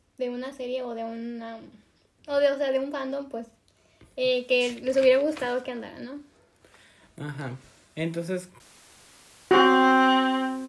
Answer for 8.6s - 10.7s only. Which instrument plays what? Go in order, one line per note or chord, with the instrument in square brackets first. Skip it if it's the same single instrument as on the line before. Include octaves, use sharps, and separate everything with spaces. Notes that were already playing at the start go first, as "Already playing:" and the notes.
[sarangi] C4 [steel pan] F#4 G5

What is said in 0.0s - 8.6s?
de una serie o de una, o de, o sea, de un fandom, pues, eh, que les hubiera gustado que andaran, ¿no? Ajá. Entonces,